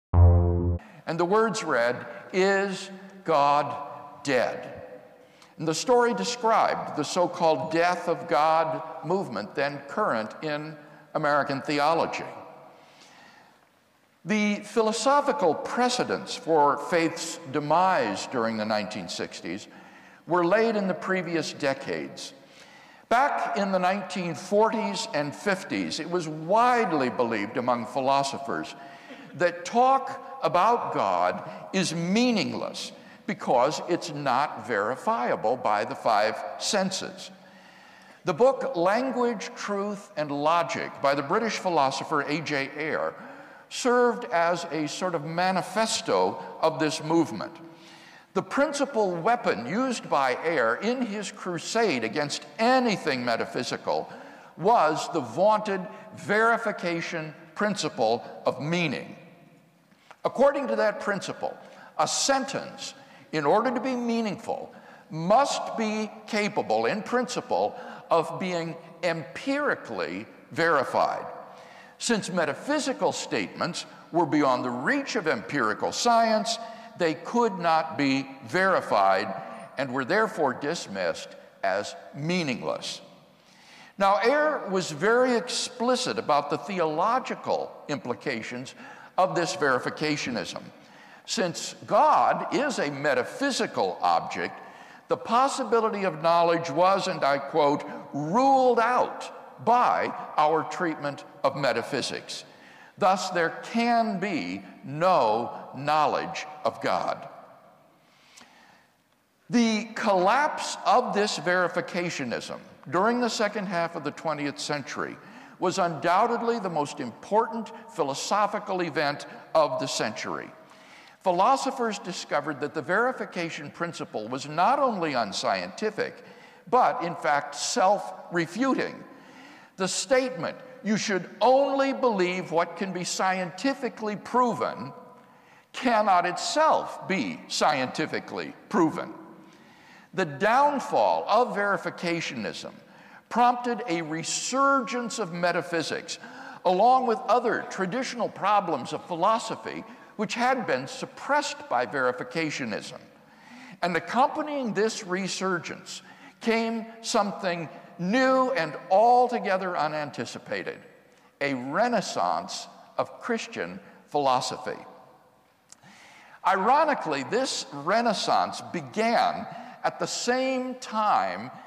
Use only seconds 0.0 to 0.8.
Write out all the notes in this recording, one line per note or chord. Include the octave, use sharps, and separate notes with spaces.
F2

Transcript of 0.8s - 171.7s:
And the words read, Is God dead? And the story described the so called death of God movement, then current in American theology. The philosophical precedents for faith's demise during the 1960s were laid in the previous decades. Back in the 1940s and 50s, it was widely believed among philosophers that talk about God is meaningless because it's not verifiable by the five senses. The book Language, Truth, and Logic by the British philosopher A.J. Ayer served as a sort of manifesto of this movement. The principal weapon used by Ayer in his crusade against anything metaphysical was the vaunted verification principle of meaning. According to that principle, a sentence, in order to be meaningful, must be capable, in principle, of being empirically verified. Since metaphysical statements were beyond the reach of empirical science, they could not be verified and were therefore dismissed as meaningless. Now, Ayer was very explicit about the theological implications of this verificationism. Since God is a metaphysical object, the possibility of knowledge was, and I quote, ruled out by our treatment of metaphysics. Thus, there can be no knowledge of God. The collapse of this verificationism during the second half of the 20th century was undoubtedly the most important philosophical event of the century. Philosophers discovered that the verification principle was not only unscientific, but in fact self refuting. The statement, you should only believe what can be scientifically proven, cannot itself be scientifically proven. The downfall of verificationism prompted a resurgence of metaphysics, along with other traditional problems of philosophy which had been suppressed by verificationism. And accompanying this resurgence came something new and altogether unanticipated a renaissance of Christian philosophy. Ironically, this renaissance began at the same time